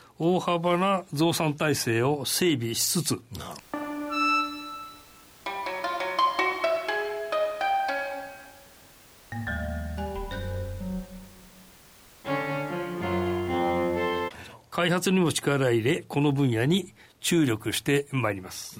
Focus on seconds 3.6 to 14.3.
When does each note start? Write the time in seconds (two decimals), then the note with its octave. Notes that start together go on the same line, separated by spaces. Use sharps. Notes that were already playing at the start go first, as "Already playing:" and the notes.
3.74 D4
4.11 E6
5.46 G3
5.66 F#3
5.84 F4
6.00 F#3
6.19 C6
6.39 F#4
6.64 E5
6.88 G#4
7.32 D#5
7.61 G5
7.88 C#4
9.32 A2 A#3
9.47 D#2 F3 G3 A3
9.97 G3 G#5 F#6
10.16 D#1 B5
10.31 F#2 C5 F#6 G6
10.80 F#3
12.25 D3 C#4
12.69 F3
12.99 F#2 F#3 F4
13.46 F2 C4
13.94 A4 C5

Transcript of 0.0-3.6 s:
大幅な増産体制を整備しつつ、